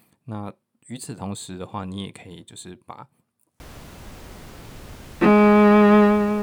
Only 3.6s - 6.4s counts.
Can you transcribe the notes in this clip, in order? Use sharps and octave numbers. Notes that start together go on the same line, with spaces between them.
G#3